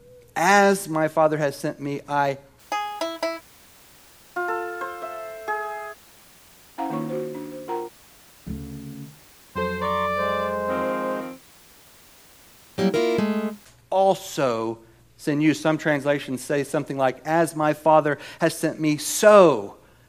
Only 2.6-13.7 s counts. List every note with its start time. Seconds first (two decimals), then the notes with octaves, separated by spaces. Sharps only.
2.72 G#4
3.01 E4
3.23 E4
4.36 F4
4.48 A4
4.81 C5
5.02 E5
5.48 G#4
6.78 C#4 E4 C5 F5 F#5 A#5
6.90 D#3 A#3 D#4 F4 C#5 C#6
7.09 F#4 C5
7.35 D4
7.52 C5
7.68 F4 A#4 F#5 G5 A#5
8.47 D2 C#3
9.55 F2 F#3 A4 C5
9.82 D5 A#5 C6 C#6
10.17 G#3 C5
10.68 D#3 F3 C4
12.78 F#3 G3 A#3 E4
12.94 A#3 D4 E4 F4 A#4
13.18 G#3 A3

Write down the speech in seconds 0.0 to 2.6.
As my Father has sent me, I